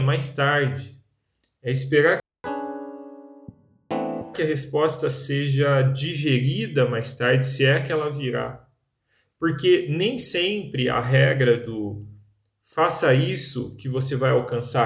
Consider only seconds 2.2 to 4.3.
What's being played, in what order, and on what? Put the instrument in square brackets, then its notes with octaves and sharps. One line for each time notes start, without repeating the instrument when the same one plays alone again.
[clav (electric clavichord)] C#4 D4 G#4 B4
E3 A3 B3 C4 D4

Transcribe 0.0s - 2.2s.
mais tarde. É esperar